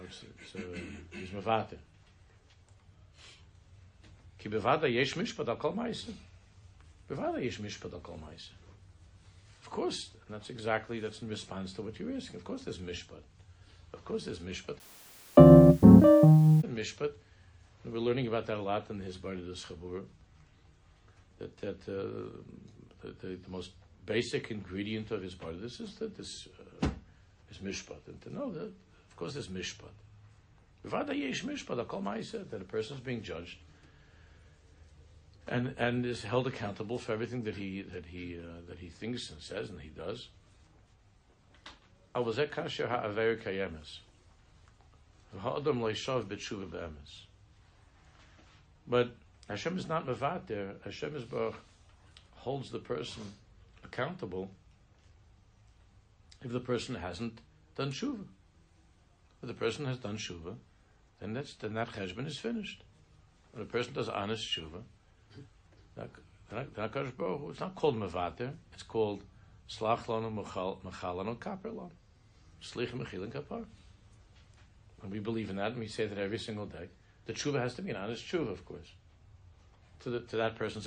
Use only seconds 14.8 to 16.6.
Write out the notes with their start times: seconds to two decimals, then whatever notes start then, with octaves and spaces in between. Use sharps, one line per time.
15.37 D2 D3 E3 C4 F4 D5
15.82 D2 G#2 F#3 A3 C4
16.02 D#4 D5
16.23 D#3